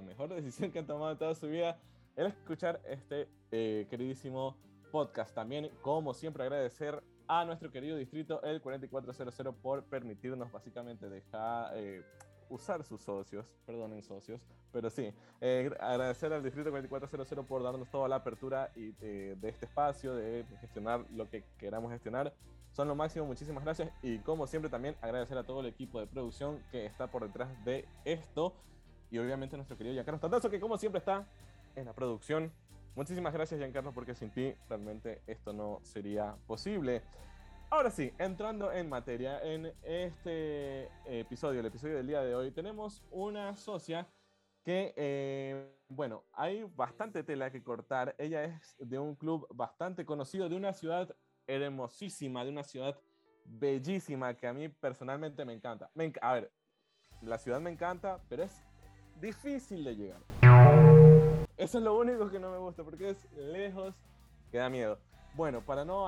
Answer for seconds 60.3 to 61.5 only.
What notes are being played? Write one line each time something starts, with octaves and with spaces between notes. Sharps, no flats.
B2
D3
D#3